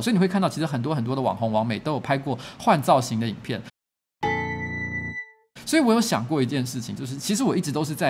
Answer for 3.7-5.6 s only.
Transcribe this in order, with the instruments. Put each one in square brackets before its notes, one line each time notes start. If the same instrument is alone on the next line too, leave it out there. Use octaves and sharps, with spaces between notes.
[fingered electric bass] F2 A#2 D3 [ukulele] A4 [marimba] G#5 [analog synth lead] B6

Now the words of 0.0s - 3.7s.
所以你会看到，其实很多很多的网红网美都有拍过换造型的影片。